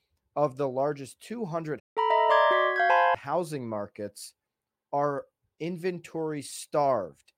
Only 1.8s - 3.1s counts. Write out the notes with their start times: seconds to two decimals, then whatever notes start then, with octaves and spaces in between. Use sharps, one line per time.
1.97 A4 A#5 B5
2.10 D#5 E5 A#5
2.29 D5 D#5 C6 D6 G#6
2.51 F#4 G#6 B6
2.76 F5 G6 G#6
2.89 C5 G#5 A5 B5 C6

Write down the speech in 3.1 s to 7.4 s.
housing markets are inventory starved,